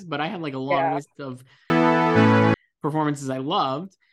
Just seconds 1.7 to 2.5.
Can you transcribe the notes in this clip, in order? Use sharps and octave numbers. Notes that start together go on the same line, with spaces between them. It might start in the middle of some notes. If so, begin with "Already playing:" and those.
Already playing: E3 B3 E4 A4
A2 E3 A3 C#4 B4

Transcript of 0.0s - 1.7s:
But I had like a long yeah. list of